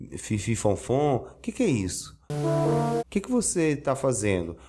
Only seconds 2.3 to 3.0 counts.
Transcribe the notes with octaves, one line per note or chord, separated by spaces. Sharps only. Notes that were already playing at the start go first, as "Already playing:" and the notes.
Already playing: D3
E4
A#3